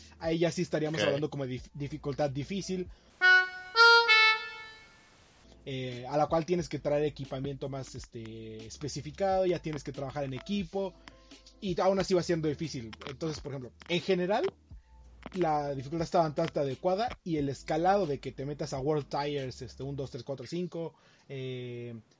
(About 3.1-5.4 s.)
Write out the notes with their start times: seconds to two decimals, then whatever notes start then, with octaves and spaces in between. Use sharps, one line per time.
3.22 F#4
3.76 A#4
4.08 A4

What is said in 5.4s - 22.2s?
eh, a la cual tienes que traer equipamiento más este, especificado, ya tienes que trabajar en equipo, y aún así va siendo difícil. Entonces, por ejemplo, en general, la dificultad está bastante adecuada y el escalado de que te metas a World Tires, este, 1, 2, 3, 4, 5, eh,